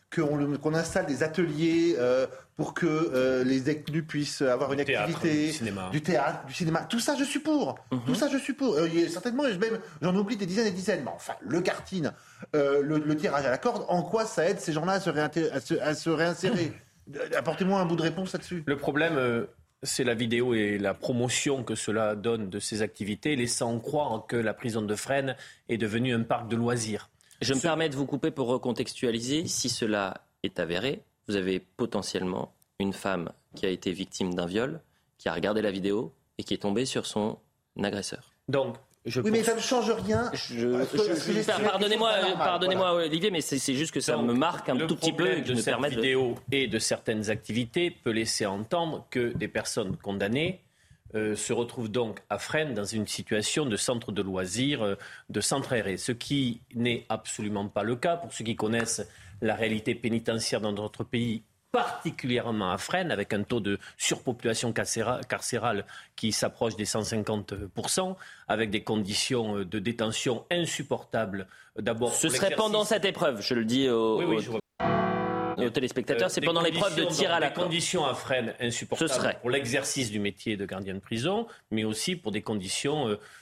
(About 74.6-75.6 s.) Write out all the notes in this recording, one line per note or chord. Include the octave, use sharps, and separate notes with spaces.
B1 A2 E3 B3
A3
B3